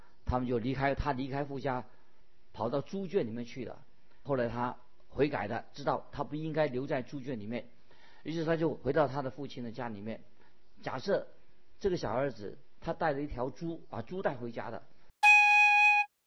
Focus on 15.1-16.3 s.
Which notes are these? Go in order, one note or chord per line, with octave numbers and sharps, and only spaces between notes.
G#5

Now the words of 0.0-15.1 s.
他们就离开他离开父家，跑到猪圈里面去了。后来他悔改的，知道他不应该留在猪圈里面，于是他就回到他的父亲的家里面。假设这个小儿子他带了一条猪，把猪带回家的。